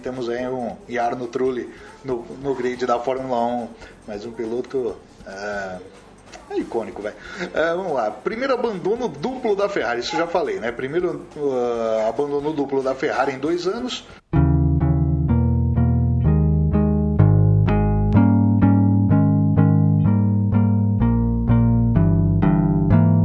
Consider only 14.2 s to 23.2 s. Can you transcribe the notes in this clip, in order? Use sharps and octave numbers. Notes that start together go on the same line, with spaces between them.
D#2 C#3 E3
D#2 C#3 E3
E2 B2 A#3
E2 B2 A#3
D#2 D#3 G#3
D#2 D#3 G#3
G#1 G#2 D#3 G#3
G#1 G#2 D#3 G#3
G#2 G3 A#3 C#4
G#2 G3 A#3 C#4
G#2 D#3 G#3 C#4
G#2 D#3 G#3 C#4
G#2 G3 A#3
G#2 G3 A#3
A#1 A#2 A#3
A#1 A#2 A#3
G1 G2 E3
G1 G2 E3
G#2 E3 A#3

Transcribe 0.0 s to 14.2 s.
Temos aí um Jarno Trulli no, no grid da Fórmula 1, mas um piloto é, é icônico, velho. É, vamos lá. Primeiro abandono duplo da Ferrari, isso já falei, né? Primeiro uh, abandono duplo da Ferrari em dois anos.